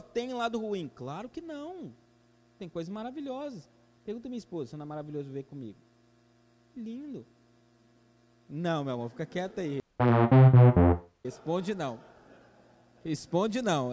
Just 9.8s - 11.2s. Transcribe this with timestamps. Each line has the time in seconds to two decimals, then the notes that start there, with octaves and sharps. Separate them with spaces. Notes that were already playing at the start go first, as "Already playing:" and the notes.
10.00 B2
10.09 A#2
10.31 C3
10.53 B2
10.76 F2